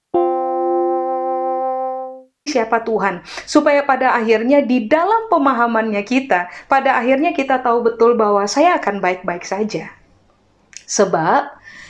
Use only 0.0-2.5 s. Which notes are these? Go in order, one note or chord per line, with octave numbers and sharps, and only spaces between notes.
C4 F4